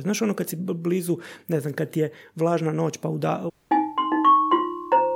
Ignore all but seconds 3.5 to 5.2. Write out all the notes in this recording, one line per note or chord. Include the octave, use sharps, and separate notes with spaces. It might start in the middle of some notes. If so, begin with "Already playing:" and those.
D#4 G#5
C6
D#4
C#6
F4 C6
C5 A#5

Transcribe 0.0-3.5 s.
Znaš ono kad si blizu, ne znam, kad ti je vlažna noć pa u,